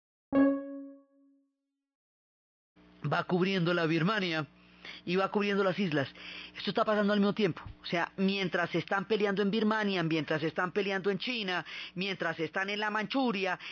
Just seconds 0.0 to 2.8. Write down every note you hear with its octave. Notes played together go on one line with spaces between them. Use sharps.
C#4 C#5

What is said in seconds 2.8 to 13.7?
va cubriendo la Birmania y va cubriendo las islas. Esto está pasando al mismo tiempo. O sea, mientras están peleando en Birmania, mientras están peleando en China, mientras están en la Manchuria,